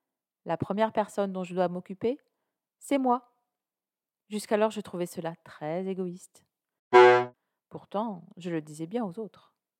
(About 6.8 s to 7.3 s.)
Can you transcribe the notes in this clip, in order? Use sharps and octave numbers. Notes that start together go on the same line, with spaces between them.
B2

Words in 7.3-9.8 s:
Pourtant, je le disais bien aux autres.